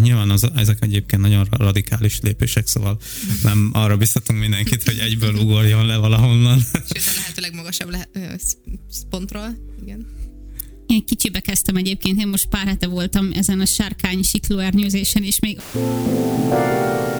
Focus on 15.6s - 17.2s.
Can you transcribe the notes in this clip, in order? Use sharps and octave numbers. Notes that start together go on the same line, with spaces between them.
A#2 C4 A4
E3 G3 A3 B3 C4
C3 E3 A3 D#4 A4
F4 F#4 A#4 D5 F5 F#5
G4 A#4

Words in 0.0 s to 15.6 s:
Nyilván az, ezek egyébként nagyon radikális lépések, szóval nem arra biztatunk mindenkit, hogy egyből ugorjon le valahonnan. Ez a lehető legmagasabb le- pontról, igen. Én kicsibe kezdtem egyébként, én most pár hete voltam ezen a sárkány siklóernyőzésen, és még